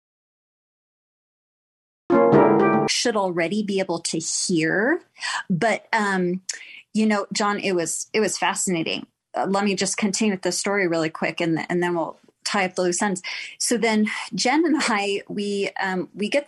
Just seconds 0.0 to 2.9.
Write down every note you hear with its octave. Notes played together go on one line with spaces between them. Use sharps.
A#3 C#4 F4
D3 G#3 E4 G4 A#4
G4
A3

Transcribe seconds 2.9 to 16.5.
should already be able to hear. But um, you know john it was it was fascinating. Uh, let me just continue with the story really quick and, and then we'll tie up the loose ends. So then Jen and I, we um, we get